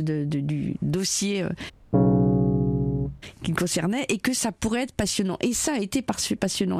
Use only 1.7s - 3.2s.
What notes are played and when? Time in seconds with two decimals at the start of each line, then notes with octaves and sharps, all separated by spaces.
1.93 B1 C#3 F#3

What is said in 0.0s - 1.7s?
de, de- du dossier euh,